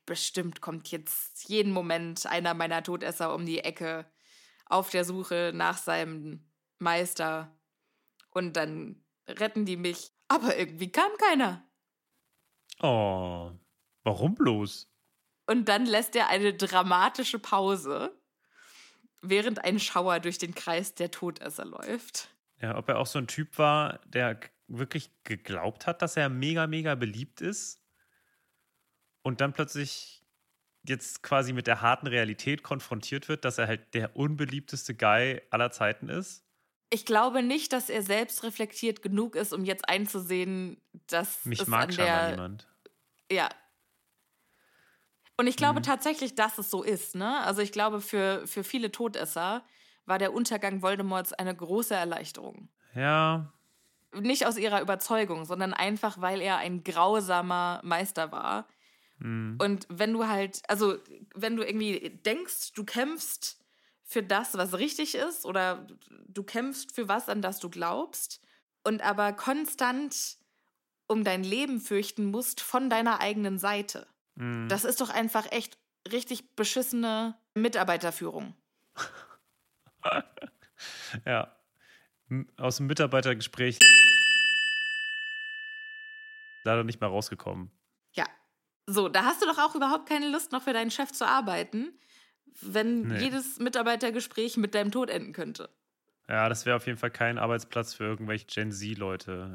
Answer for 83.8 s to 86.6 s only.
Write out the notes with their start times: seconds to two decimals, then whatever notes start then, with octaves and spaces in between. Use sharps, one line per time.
83.81 A6 E7 F#7